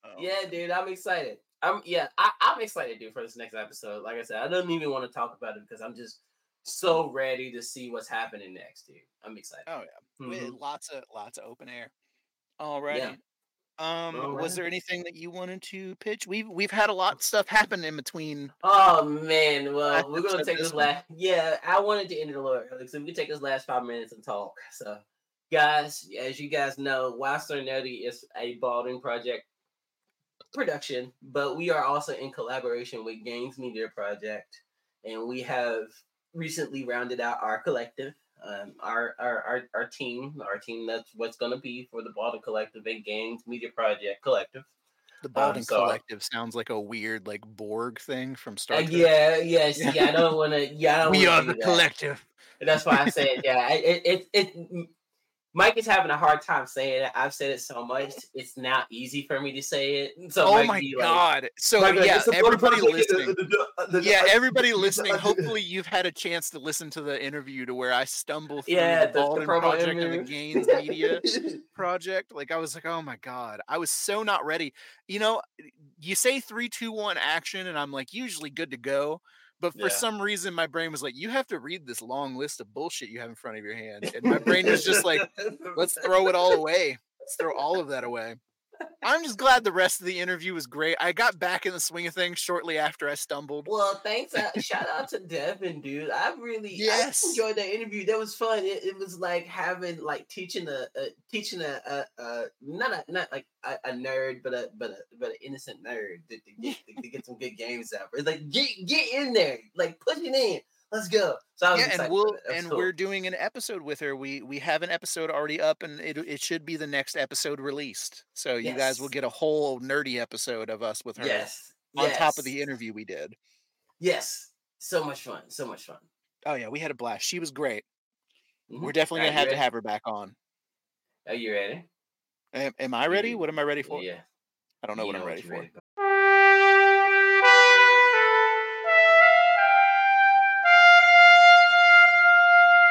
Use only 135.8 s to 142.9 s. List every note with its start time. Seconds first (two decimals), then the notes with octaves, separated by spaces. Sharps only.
136.00 G4
137.06 G4
137.42 B4
137.78 B4
138.14 A4
138.86 E5
139.21 F5
139.57 G5
140.65 F5
141.00 F5
141.72 F5
142.08 F5